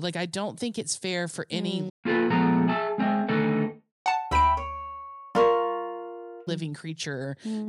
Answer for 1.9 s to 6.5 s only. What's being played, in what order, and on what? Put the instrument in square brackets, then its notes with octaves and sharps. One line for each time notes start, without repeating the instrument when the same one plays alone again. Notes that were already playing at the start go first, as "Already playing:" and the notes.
[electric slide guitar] A#3 F4 G4 A4 B4
A#2 F3 G#3 A3 B3 A#5
G#4 E5 A5
G#3 C4 A#4 D#5 E5
D3 D#3 A3 D#4 A4 B4
[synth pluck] F#5 A5
[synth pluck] D2 D7 [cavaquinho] E5 G5 B5
[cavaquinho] C#5
[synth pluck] G3 [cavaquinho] F4 A#4 C#6